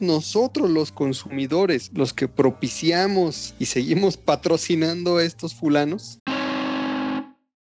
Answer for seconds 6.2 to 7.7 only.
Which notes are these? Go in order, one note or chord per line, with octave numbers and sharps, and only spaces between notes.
C4 D#4 C#5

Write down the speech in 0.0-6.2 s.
nosotros los consumidores los que propiciamos y seguimos patrocinando a estos fulanos?